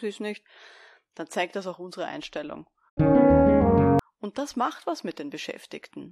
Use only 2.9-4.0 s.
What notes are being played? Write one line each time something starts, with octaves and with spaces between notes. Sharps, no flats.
D#3 C#4
B3
D#2
G#3
F#2 A#3
C#3